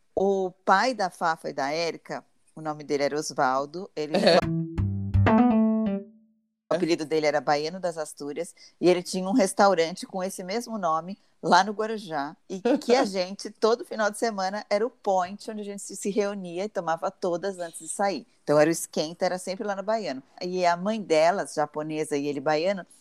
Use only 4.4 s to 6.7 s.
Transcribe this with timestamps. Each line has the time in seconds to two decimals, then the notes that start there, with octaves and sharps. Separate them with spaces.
4.42 E3
4.78 G2
5.14 G2
5.26 A3
5.38 B3
5.50 A3
5.86 G3